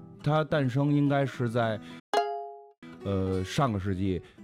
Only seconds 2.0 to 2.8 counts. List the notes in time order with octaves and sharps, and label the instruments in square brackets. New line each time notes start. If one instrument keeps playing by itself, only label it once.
[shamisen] G#4 F5